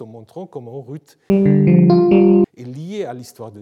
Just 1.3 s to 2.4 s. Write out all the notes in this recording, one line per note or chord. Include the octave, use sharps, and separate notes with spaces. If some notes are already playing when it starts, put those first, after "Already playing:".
Already playing: G3
D3
F3
F4
G3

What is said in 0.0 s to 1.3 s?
en montrant comment Ruth